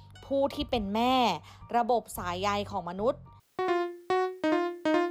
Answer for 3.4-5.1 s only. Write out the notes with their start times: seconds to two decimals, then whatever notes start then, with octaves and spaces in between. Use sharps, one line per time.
3.59 F#4
3.68 F4
4.10 F#4
4.44 D#4
4.52 F4
4.85 D#4
4.94 F4